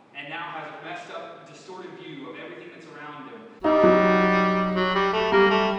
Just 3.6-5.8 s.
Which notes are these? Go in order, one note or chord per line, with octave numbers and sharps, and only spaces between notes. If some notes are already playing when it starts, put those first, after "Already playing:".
G3 D#4
F#3
F#3
G3
A3
G3 A#3
A3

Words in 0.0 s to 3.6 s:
and now has a messed up, distorted view of everything that's around him.